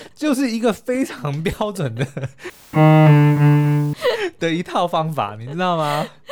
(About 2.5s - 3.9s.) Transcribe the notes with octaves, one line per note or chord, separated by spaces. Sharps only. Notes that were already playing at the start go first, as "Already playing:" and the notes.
D#3
D3
D3